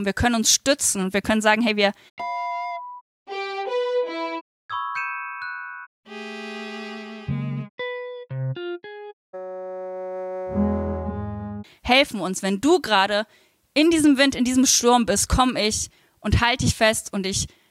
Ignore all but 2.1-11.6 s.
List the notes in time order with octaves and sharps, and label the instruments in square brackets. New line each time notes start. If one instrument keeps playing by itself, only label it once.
[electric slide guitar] F5 [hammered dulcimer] B5
[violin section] G4
B4
E4
[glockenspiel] B5 C#6 D#6 E6 G#6
G6 C#7 D#7 E7
F#6
[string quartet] A3 G4 G#4
[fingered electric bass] C#3 F#3 A#3 [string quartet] G#3
[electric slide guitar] B4
C3
F4
G#4
[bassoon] F#3
[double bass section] E2 G#3
G#2 G#3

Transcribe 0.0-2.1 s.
Wir können uns stützen und wir können sagen, hey, wir